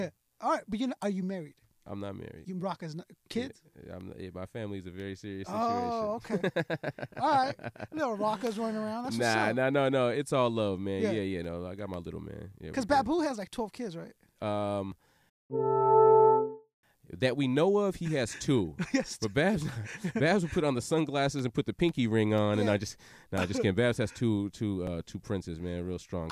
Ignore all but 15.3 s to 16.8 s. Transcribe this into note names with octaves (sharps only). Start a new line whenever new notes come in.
C3 A4